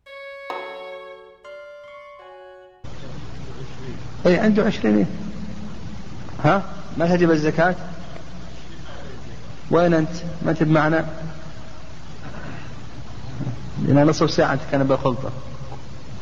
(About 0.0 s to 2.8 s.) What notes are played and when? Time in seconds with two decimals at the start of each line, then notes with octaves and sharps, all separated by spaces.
0.07 C#5
0.50 F#3 F#4 A4
1.45 D5 C6 F6
1.84 C6 C#6
2.19 F#4 C#5 G#5